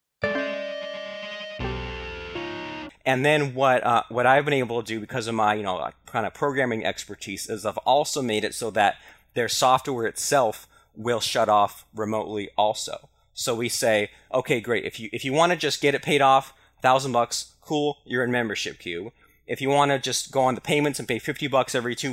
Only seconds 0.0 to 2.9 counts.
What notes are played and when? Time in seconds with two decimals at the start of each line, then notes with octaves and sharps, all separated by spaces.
0.24 G#3 A3 A4 D5
0.35 C#4 D#5 E5 C6 G6
1.60 B1 G4 A4 C5
2.35 D#4 F4 C#5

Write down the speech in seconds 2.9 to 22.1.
And then what uh, what I've been able to do because of my you know kind of programming expertise is I've also made it so that their software itself will shut off remotely also. So we say, okay, great. If you if you want to just get it paid off, thousand bucks, cool. You're in Membership Cube. If you want to just go on the payments and pay 50 bucks every two